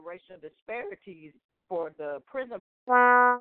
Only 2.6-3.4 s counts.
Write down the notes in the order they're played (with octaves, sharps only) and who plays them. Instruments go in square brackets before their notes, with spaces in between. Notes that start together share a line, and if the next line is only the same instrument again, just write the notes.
[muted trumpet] B3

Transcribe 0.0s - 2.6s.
racial disparities for the prison